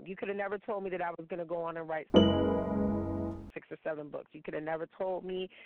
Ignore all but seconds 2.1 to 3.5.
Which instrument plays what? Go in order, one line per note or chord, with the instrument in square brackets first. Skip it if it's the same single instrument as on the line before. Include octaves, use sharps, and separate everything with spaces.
[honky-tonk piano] F#1 G#3 E4 A#4 B4 F#7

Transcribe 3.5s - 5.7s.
six or seven books. You could have never told me